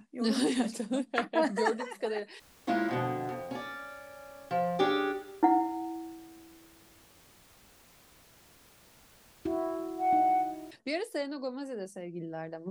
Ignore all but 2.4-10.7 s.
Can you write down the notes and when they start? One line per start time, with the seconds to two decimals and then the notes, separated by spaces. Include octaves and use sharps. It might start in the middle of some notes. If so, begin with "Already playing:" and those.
2.67 G#3 A#3 C#4 E4 F4 C#5
2.88 F2 B2 D3
3.29 F2
3.51 C#4 D5
4.51 F3
4.79 C#4 D4 G4 G#4 D5
5.43 E4 F#5
9.45 E4 F#4
9.99 F#5
10.13 D#4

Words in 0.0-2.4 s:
Gördüğümüz kadarıyla.